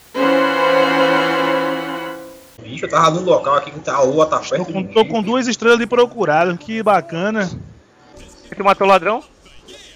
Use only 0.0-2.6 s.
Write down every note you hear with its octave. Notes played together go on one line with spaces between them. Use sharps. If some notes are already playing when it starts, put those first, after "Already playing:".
E3 C#4 F4 C5 F#5 B5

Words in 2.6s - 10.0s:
Bicho, eu tava num local aqui que tá a lua tá Tô perto com, de tô com duas estrelas de procurado, que bacana. Tu matou o ladrão?